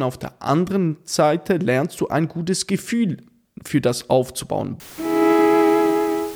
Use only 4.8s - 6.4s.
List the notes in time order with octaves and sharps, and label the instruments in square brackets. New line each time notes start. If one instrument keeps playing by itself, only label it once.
[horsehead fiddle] E4 G#4